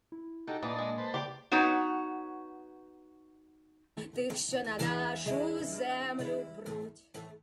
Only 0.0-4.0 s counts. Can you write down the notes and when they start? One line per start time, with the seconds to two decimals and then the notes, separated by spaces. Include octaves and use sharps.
0.12 E4
0.47 D#4 F#4 G4 A4
0.63 A#2 E3 A#3 D4 D#5 A5
0.79 G#3
0.98 B4 C5 A5
1.14 C#3 G4 D5
1.51 B3 D#4 F#4 B4 C#5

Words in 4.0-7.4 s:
тих, що на нашу землю пруть.